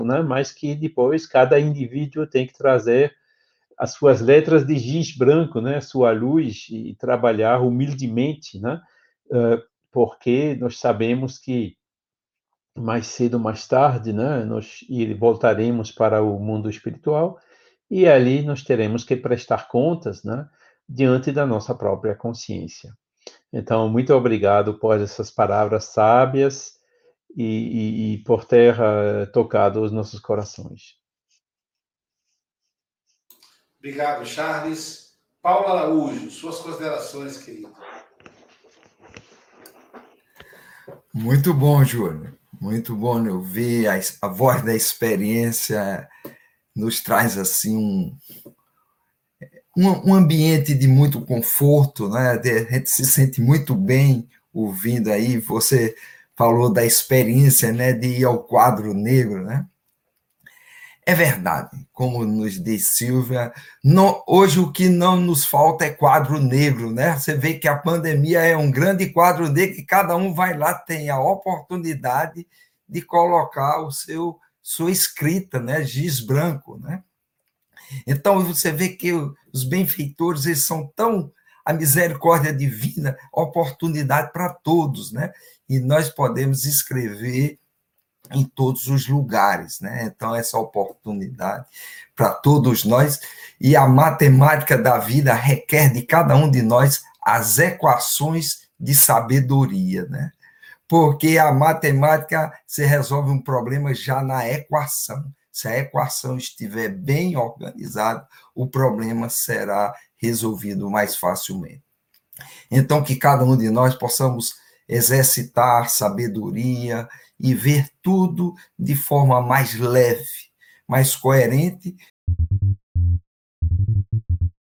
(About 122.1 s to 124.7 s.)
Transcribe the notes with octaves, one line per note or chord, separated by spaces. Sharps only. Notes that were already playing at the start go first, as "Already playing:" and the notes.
F2
E2
G2
G2
F2
E2
F2
G2
A2
G2
A2
F2
F2